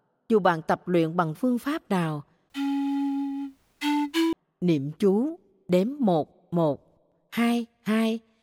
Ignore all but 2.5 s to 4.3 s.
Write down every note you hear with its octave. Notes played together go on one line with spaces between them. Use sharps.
C#4
D4
E4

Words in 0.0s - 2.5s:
Dù bạn tập luyện bằng phương pháp nào,